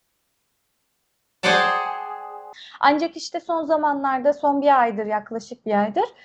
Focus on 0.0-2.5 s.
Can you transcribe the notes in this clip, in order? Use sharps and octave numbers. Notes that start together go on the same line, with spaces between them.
G#4 C5 D5 F#5 G5 A5